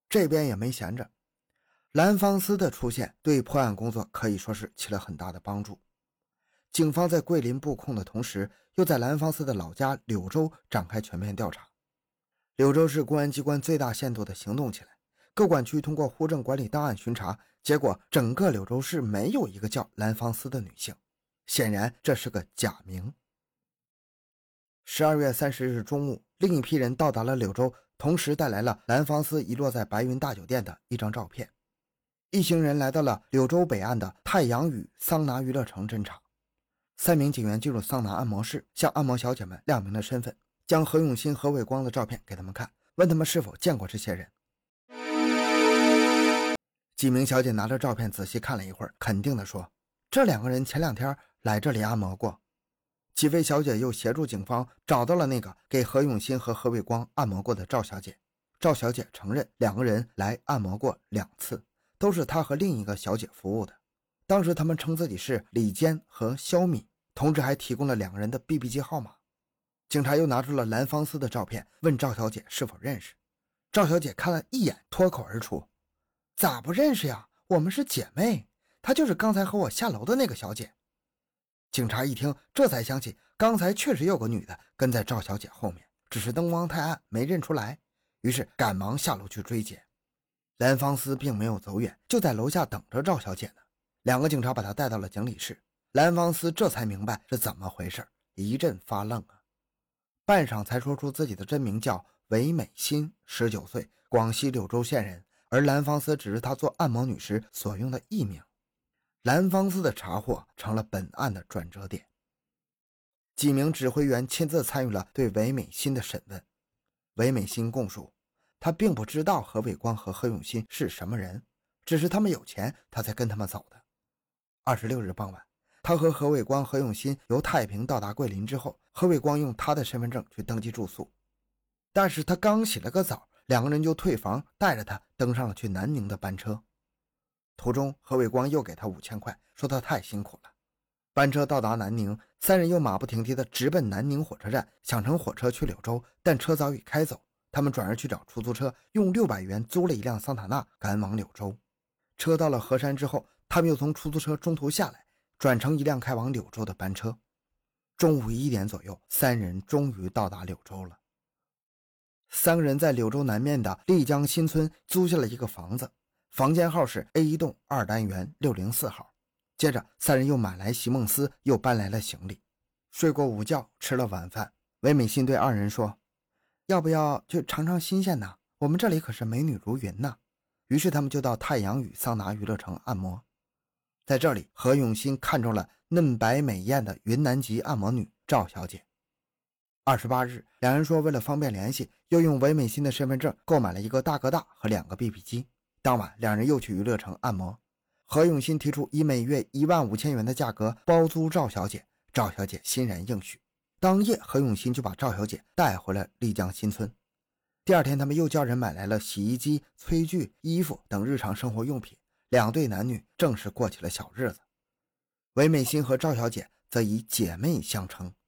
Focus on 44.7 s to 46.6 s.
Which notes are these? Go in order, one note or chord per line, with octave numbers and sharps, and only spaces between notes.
B3 D#4 A4 D7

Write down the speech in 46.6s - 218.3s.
几名小姐拿着照片仔细看了一会儿，肯定地说：“这两个人前两天来这里按摩过。”几位小姐又协助警方找到了那个给何永新和何伟光按摩过的赵小姐。赵小姐承认两个人来按摩过两次，都是她和另一个小姐服务的。当时他们称自己是李坚和肖敏，同时还提供了两个人的 BB 机号码。警察又拿出了蓝芳思的照片，问赵小姐是否认识。赵小姐看了一眼，脱口而出：“咋不认识呀？我们是姐妹，她就是刚才和我下楼的那个小姐。”警察一听，这才想起刚才确实有个女的跟在赵小姐后面，只是灯光太暗没认出来，于是赶忙下楼去追截。蓝芳思并没有走远，就在楼下等着赵小姐呢。两个警察把他带到了警理室，蓝芳思这才明白是怎么回事，一阵发愣啊，半晌才说出自己的真名叫韦美心，十九岁，广西柳州县人，而蓝芳思只是他做按摩女时所用的艺名。蓝芳思的查获成了本案的转折点，几名指挥员亲自参与了对韦美心的审问。韦美心供述，他并不知道何伟光和何永新是什么人，只是他们有钱，他才跟他们走的。二十六日傍晚，他和何伟光、何永新由太平到达桂林之后，何伟光用他的身份证去登记住宿，但是他刚洗了个澡，两个人就退房，带着他登上了去南宁的班车。途中，何伟光又给他五千块，说他太辛苦了。班车到达南宁，三人又马不停蹄地直奔南宁火车站，想乘火车去柳州，但车早已开走，他们转而去找出租车，用六百元租了一辆桑塔纳，赶往柳州。车到了河山之后。他们又从出租车中途下来，转乘一辆开往柳州的班车。中午一点左右，三人终于到达柳州了。三个人在柳州南面的丽江新村租下了一个房子，房间号是 A 栋二单元六零四号。接着，三人又买来席梦思，又搬来了行李。睡过午觉，吃了晚饭，韦美心对二人说：“要不要去尝尝新鲜呢？我们这里可是美女如云呐。”于是他们就到太阳雨桑拿娱乐城按摩。在这里，何永新看中了嫩白美艳的云南籍按摩女赵小姐。二十八日，两人说为了方便联系，又用韦美欣的身份证购买了一个大哥大和两个 BB 机。当晚，两人又去娱乐城按摩。何永新提出以每月一万五千元的价格包租赵小姐，赵小姐欣然应许。当夜，何永新就把赵小姐带回了丽江新村。第二天，他们又叫人买来了洗衣机、炊具、衣服等日常生活用品。两对男女正式过起了小日子。韦美心和赵小姐则以姐妹相称。